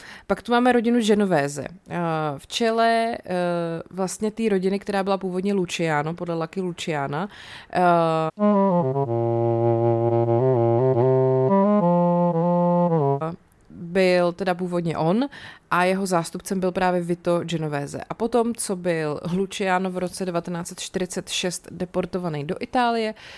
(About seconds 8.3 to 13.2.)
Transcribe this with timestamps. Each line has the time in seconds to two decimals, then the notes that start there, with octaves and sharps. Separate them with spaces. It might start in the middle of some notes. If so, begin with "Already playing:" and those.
8.40 G#3
8.55 G3
8.71 F3
8.82 C3
8.93 C#3
9.06 A#2
10.10 A#2
10.26 A#2
10.41 C3
10.56 A#2
10.80 C3
10.95 A#2
11.03 C3
11.49 G3
11.65 G#3
11.81 F3
12.33 E3
12.43 F3
12.89 E3
13.01 C#3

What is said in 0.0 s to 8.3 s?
Pak tu máme rodinu Genovéze. Eh, v čele eh, vlastně té rodiny, která byla původně Luciano, podle Lucky Luciana, eh,